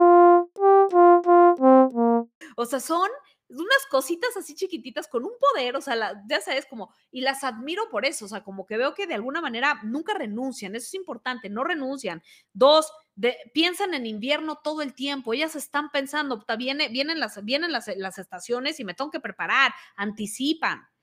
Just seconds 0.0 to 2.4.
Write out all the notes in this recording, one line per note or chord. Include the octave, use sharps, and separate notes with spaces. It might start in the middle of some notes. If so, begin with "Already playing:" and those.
Already playing: F4
G4
F4
F4
C4
A#3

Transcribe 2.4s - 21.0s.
O sea, son unas cositas así chiquititas con un poder, o sea, ya sabes, como, y las admiro por eso, o sea, como que veo que de alguna manera nunca renuncian, eso es importante, no renuncian. Dos, de, piensan en invierno todo el tiempo, ellas están pensando, viene, vienen, las, vienen las, las estaciones y me tengo que preparar, anticipan,